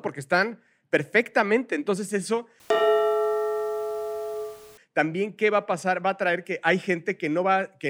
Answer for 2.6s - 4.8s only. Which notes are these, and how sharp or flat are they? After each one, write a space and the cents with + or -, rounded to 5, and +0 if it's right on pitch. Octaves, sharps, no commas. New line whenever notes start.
G#4 +45 E5 +25